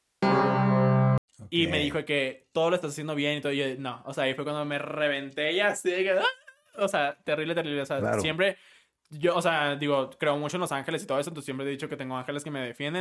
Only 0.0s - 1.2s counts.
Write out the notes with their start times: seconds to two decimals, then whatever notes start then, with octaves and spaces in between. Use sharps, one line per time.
0.22 C3 G3
0.31 C#3
0.41 C3